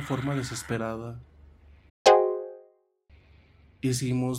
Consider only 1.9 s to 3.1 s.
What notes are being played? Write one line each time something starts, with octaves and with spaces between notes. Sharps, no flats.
F#4 G#4 C5 D#5 G5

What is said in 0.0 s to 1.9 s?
forma desesperada.